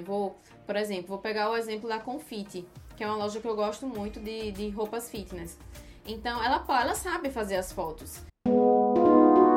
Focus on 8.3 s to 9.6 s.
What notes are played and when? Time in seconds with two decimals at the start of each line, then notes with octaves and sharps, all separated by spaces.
8.46 G#3 B3
8.96 F4
9.05 B3 D#4
9.36 F#4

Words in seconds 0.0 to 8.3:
Vou, por exemplo, vou pegar o exemplo da Confit, que é uma loja que eu gosto muito de, de roupas fitness. Então, ela, ela sabe fazer as fotos.